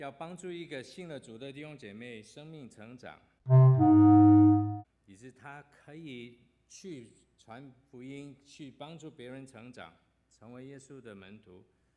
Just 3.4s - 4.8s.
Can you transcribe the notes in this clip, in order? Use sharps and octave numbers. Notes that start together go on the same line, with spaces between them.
C3
G#2